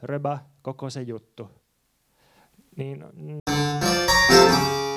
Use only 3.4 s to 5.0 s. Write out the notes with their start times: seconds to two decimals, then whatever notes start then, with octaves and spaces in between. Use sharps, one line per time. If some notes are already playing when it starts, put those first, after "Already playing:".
3.47 D3
3.82 F3 D5
4.08 C#5 A#5 D6
4.29 C3 F3 F4 A4
4.49 C#3 D6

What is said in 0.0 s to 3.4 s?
röbä, koko se juttu. Niin,